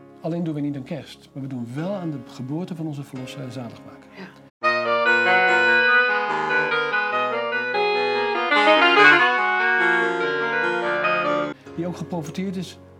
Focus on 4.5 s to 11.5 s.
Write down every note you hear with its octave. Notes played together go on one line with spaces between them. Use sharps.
A#2 D#5
A#3 D5
A#2 B4
F#3
A#2
A#3
B3
G#3
D#2
D3 B4
B3 A#4
G#3 B4
B2 D#5
A#3 D5
B2 B4
F#3 G#4
B2
A#3
B3 F4
G#3 D4
D#4
F#2
F4
D3 G#4
F#4
F4
B3 F#4
G#3
A#3
F3
F#2
D3 A#4
A#3
B4
F3
D2 D5
F3 D#5
D2 D5